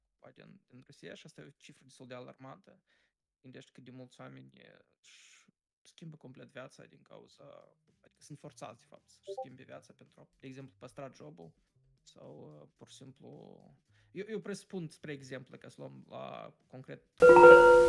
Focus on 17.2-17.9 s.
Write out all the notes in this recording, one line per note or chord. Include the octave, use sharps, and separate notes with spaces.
B4
F4
A#5
B4
C5